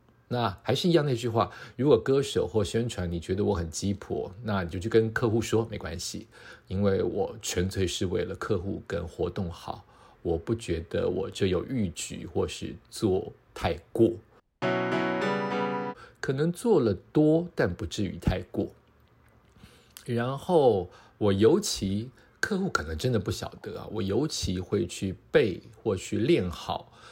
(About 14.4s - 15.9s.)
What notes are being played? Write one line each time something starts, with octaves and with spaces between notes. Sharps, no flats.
B2 F#3 C#4 E4
B2 F#3 C#4 E4
C#3 G3 B3
C#3 G3 B3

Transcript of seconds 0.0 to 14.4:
那还是一样那句话：如果歌手或宣传你觉得我很鸡婆，那你就去跟客户说没关系，因为我纯粹是为了客户跟活动好，我不觉得我这有逾矩或是做太过，